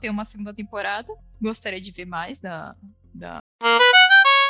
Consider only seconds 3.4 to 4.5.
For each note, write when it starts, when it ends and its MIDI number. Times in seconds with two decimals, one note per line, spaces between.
3.64 3.78 58
3.80 3.92 71
3.93 4.05 78
4.10 4.24 79
4.25 4.46 73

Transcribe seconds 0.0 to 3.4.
ter uma segunda temporada, gostaria de ver mais da, da,